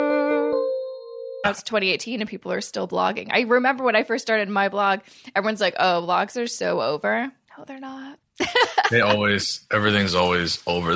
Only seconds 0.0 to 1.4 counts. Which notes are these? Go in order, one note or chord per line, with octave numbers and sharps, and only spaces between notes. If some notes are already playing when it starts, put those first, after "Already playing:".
Already playing: D4 A#4 C5
C5
A#4
C5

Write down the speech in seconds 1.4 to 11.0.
now it's 2018 and people are still blogging. I remember when I first started my blog, everyone's like, "Oh, blogs are so over." No, they're not. they always everything's always over.